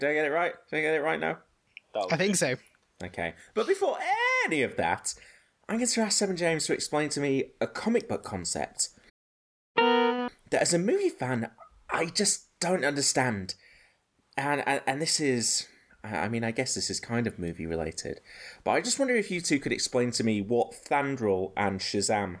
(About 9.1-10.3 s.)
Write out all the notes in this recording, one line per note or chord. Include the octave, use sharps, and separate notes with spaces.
B3 A#4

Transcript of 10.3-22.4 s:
that, as a movie fan, I just don't understand. And and, and this is. I I mean, I guess this is kind of movie related, but I just wonder if you two could explain to me what Fandral and Shazam